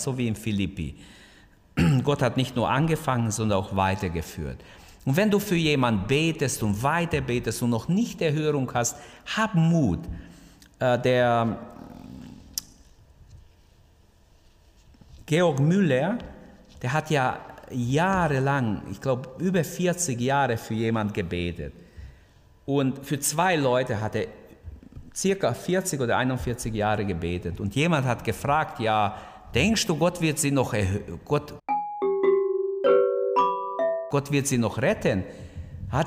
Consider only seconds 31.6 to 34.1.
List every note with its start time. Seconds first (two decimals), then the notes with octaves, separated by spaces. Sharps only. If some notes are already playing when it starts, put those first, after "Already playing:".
31.69 G#5
32.02 G4
32.23 F#4 G4
32.84 G4 B4 C#5
33.36 B5 D6
33.79 E5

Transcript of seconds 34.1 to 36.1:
Gott wird sie noch retten? Hat